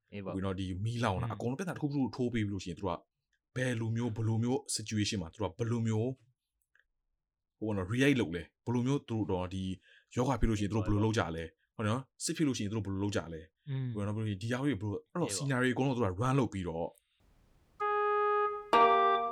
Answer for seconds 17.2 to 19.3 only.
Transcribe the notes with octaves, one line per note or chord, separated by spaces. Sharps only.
G#4
A#3 G4 D6